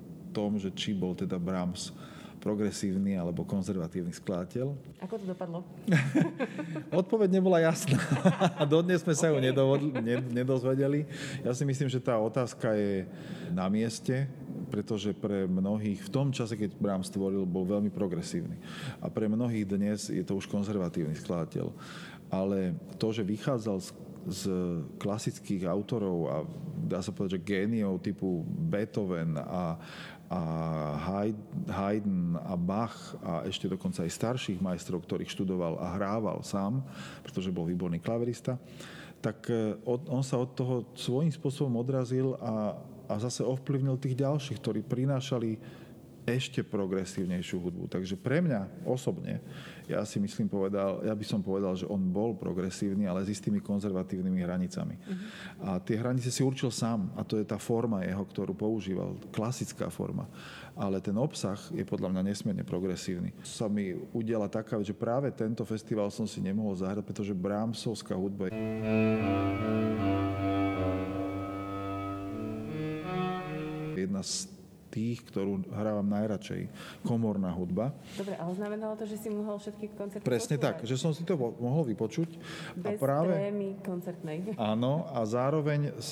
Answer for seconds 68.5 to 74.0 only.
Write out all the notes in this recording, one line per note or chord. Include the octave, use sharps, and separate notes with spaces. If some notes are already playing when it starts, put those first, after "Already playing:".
Already playing: A2
A2
G2
A2
G2
G2
F#2
G2
A2
D#3
F#3
D#3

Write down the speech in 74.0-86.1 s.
je jedna z tých, ktorú hrávam najradšej. Komorná hudba. Dobre, ale znamenalo to, že si mohol všetky koncerty Presne počúvať. tak, že som si to mohol vypočuť. Bez a práve, koncertnej. Áno, a zároveň